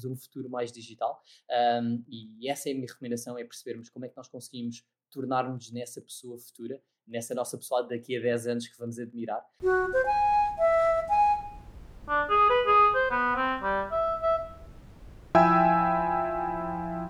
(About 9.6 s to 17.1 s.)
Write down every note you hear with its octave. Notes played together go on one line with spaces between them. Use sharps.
F#4
C5
G#5
E5
G#5
D4
G#4
B4
G#4
C5
B3
C4
G3
E5
E5
F3 E4 E5 G5 G#5 E6